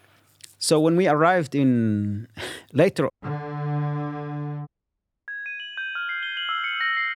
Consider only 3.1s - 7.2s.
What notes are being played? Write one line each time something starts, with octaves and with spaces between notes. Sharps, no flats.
D3
G#6
D#7
F#7
G6
F6
C7
G7
F#7
E6
C#7
A#6
C7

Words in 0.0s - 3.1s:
so when we arrived in later